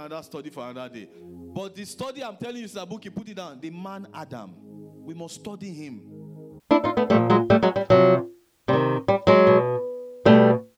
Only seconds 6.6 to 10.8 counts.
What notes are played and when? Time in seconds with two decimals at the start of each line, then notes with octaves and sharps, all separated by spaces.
6.71 D4 E4
6.84 D#4 F4
6.97 A3 B3
7.10 A#2 F3 G3 A3
7.30 F#3 G#3
7.50 G3 A3
7.63 F#3 G#3
7.76 G3
7.90 C3 F3 F#3
8.68 C3 G3
8.73 D#3
9.08 G3
9.27 F#3 G#3
9.47 B2
10.25 B2 G3 A3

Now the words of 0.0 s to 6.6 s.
another study for another day. But the study I'm telling you, Sister put it down. The man Adam. We must study him